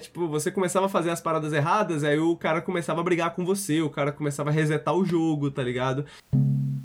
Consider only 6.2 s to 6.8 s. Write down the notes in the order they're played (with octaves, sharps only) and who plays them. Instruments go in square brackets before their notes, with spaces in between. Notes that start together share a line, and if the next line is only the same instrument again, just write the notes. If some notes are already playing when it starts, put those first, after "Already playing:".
[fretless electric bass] C#3 G#3 B3